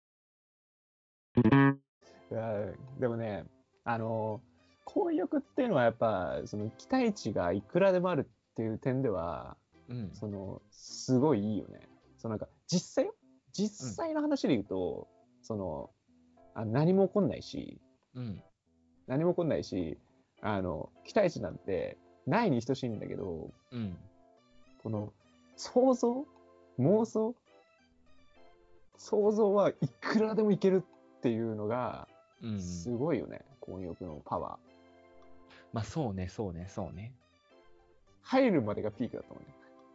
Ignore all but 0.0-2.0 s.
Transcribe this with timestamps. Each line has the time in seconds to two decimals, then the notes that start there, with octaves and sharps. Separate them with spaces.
1.37 B2
1.44 A2
1.52 C#3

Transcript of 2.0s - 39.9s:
いやでもね、あの、婚欲っていうのはやっぱ、その期待値がいくらでもあるっていう点では、うん。その、すごいいいよね。そのなんか、実際よ実際の話で言うと、そのあ、何も起こんないし、うん。何も起こんないし、あの、期待値なんてないに等しいんだけど、うん。この、想像妄想？想像はいくらでもいけるっていうのが、うん。すごいよね、婚欲のパワー。まあそうね、そうね、そうね。入るまでがピークだったもんね。